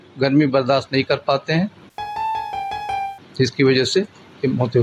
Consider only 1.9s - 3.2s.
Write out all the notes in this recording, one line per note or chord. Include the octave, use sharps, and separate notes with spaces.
G#5
A5
G#5
G5
G#5
G5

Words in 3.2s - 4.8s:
जिसकी वजह से